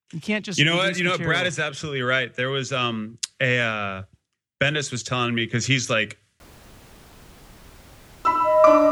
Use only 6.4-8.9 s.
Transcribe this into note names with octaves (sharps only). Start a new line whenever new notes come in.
B5 E6
D#5
D4 D6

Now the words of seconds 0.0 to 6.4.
You can't just. You know what? You know what? Brad is absolutely right. There was um a uh, Bendis was telling me because he's like